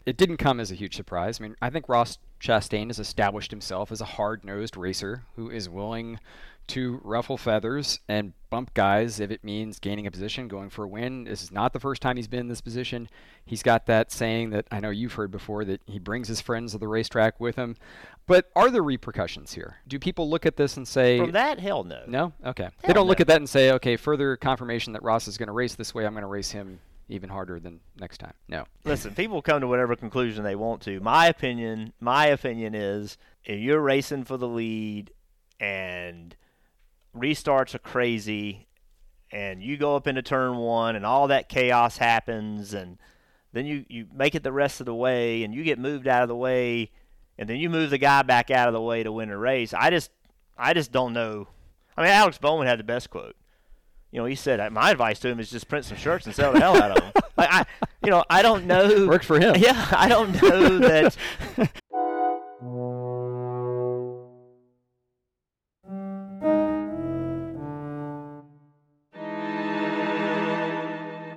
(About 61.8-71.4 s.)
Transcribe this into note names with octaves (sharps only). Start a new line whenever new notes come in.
D#4 F4 G#4 B4 F#5
B2
G3
G#3 D#4
F1 E4
D3
E3 G#3 D#4 A5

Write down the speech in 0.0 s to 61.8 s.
it didn't come as a huge surprise. I mean, I think Ross Chastain has established himself as a hard nosed racer who is willing to ruffle feathers and bump guys if it means gaining a position, going for a win. This is not the first time he's been in this position. He's got that saying that I know you've heard before that he brings his friends to the racetrack with him. But are there repercussions here? Do people look at this and say. From that, hell no. No? Okay. they don't look at that and say, okay, further confirmation that Ross is going to race this way, I'm going to race him even harder than next time. No. Listen, people come to whatever conclusion they want to. My opinion, my opinion is if you're racing for the lead and restarts are crazy and you go up into turn one and all that chaos happens and then you, you make it the rest of the way and you get moved out of the way and then you move the guy back out of the way to win a race. I just I just don't know. I mean, Alex Bowman had the best quote. You know, he said uh, my advice to him is just print some shirts and sell the hell out of them. Like I, you know, I don't know. Worked for him. Yeah, I don't know that.